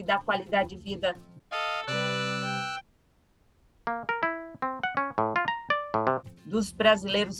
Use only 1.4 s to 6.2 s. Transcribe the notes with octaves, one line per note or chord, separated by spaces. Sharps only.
A4 D#5 F5
C3 G3 B4 D5 E6 F#6
G5
A#3
A#4
E4
C4
F#5
C#4
A2
F4
A#5
D5
A2
C3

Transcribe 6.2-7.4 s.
dos brasileiros